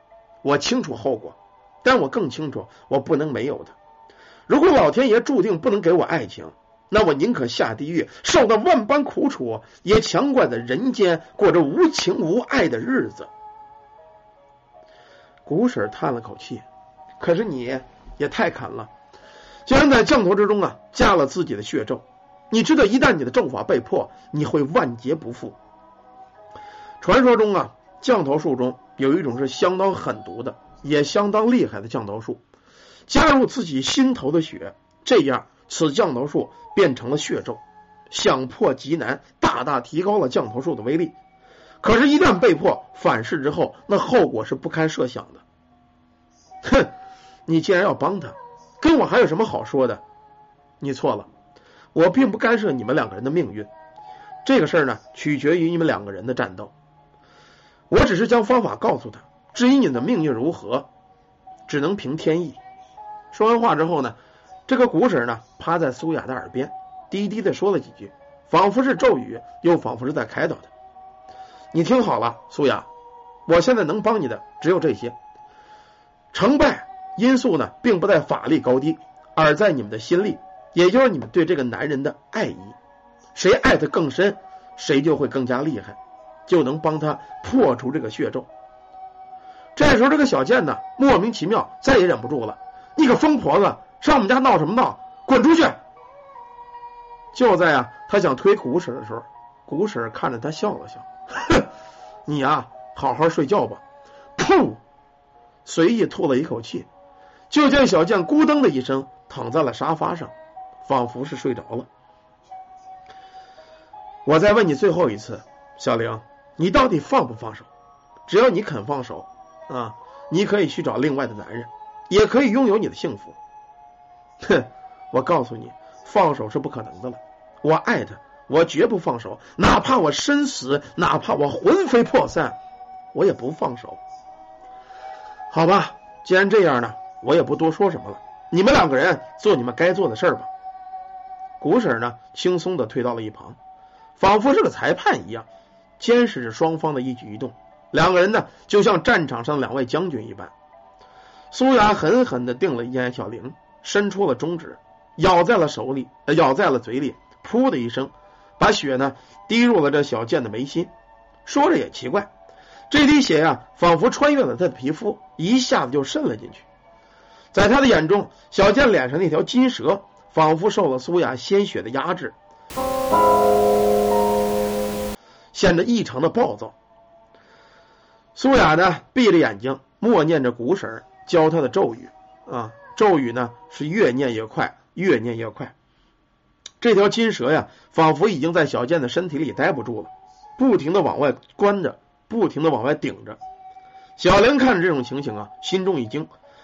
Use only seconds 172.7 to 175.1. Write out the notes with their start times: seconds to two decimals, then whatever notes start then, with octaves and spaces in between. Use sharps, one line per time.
172.77 C4 C#5 C6
173.11 G#2 E4 F5
174.11 A#5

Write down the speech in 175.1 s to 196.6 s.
显得异常的暴躁。苏雅呢，闭着眼睛，默念着古婶教他的咒语啊。咒语呢是越念越快，越念越快。这条金蛇呀，仿佛已经在小健的身体里待不住了，不停的往外关着，不停的往外顶着。小玲看着这种情形啊，心中一惊，